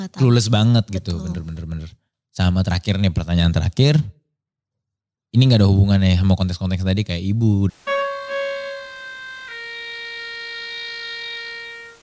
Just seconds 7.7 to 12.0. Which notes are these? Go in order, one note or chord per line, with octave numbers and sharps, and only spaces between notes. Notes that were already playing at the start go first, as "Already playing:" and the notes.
C5 C#5
C#5
A#4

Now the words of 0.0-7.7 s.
nggak tahu clueless banget gitu. Betul. Bener-bener bener. Sama terakhir nih pertanyaan terakhir. Ini nggak ada hubungannya sama konteks-konteks tadi kayak ibu